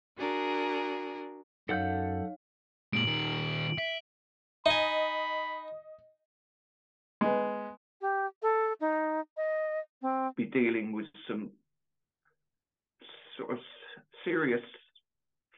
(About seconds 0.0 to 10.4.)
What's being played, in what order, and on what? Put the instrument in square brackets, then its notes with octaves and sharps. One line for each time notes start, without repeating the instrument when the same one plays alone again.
[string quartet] D4 F#4 G#4 A#4
[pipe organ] F#2 [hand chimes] D#4 C#5 F5 [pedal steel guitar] A4 F#5 G6
[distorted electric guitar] A#2 G#3 [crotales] D7 F#7
[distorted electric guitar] A#2 D#3
E5
[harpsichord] D#4 G#5 [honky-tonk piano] D#5 [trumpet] B5
[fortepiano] G#3 B3
[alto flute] G4
A4
D#4
D#5
C4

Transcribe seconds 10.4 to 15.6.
be dealing with some sort of serious